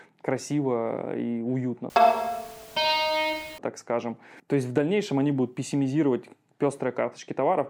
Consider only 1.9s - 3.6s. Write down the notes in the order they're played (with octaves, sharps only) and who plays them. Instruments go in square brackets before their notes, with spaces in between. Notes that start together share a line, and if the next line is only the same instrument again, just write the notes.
[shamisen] A3 A#3
[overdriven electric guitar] D#4